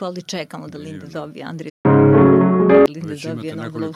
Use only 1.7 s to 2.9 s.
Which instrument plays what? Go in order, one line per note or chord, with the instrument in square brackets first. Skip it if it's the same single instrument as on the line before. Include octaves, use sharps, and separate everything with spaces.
[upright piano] G#2 [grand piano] C#3
[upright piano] F#3 A3 C#4
F#3
[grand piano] G#3
[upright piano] C#4 G#4 D5